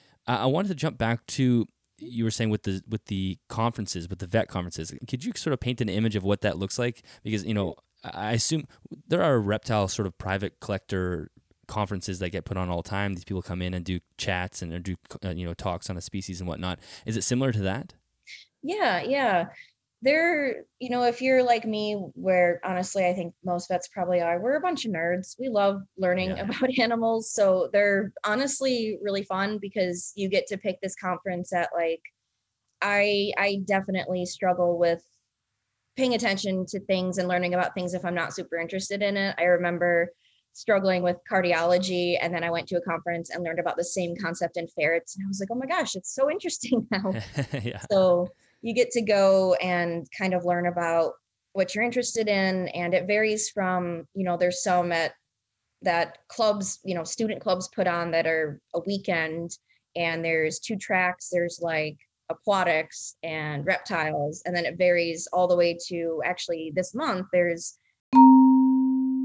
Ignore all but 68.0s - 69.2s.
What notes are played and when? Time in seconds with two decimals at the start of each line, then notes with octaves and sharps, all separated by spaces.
68.13 C4 A#5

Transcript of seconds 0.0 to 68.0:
uh, i wanted to jump back to you were saying with the with the conferences, with the vet conferences, could you sort of paint an image of what that looks like? Because you know, I assume there are reptile sort of private collector conferences that get put on all the time. These people come in and do chats and do uh, you know talks on a species and whatnot. Is it similar to that? Yeah, yeah they're you know if you're like me where honestly i think most vets probably are we're a bunch of nerds we love learning yeah. about animals so they're honestly really fun because you get to pick this conference at like i i definitely struggle with paying attention to things and learning about things if i'm not super interested in it i remember struggling with cardiology and then i went to a conference and learned about the same concept in ferrets and i was like oh my gosh it's so interesting now yeah. so you get to go and kind of learn about what you're interested in and it varies from you know there's some at that clubs you know student clubs put on that are a weekend and there's two tracks there's like aquatics and reptiles and then it varies all the way to actually this month there's